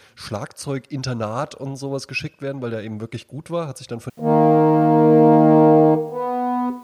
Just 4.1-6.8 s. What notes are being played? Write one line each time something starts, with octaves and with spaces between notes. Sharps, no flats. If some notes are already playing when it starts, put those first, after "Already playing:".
D#3 A#3
B3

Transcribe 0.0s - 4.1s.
Schlagzeug-Internat und sowas geschickt werden, weil der eben wirklich gut war, hat sich dann für